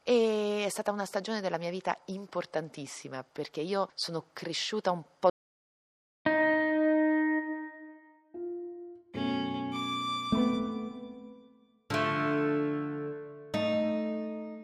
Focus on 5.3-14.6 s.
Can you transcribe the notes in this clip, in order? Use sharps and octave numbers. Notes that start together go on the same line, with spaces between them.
D#4
F4
F#2 B2 A3 C#4
D6
A3 B3 C4 B5
D3 F3 A3
A3 D#4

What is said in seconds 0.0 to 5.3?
E è stata una stagione della mia vita importantissima perché io sono cresciuta un po'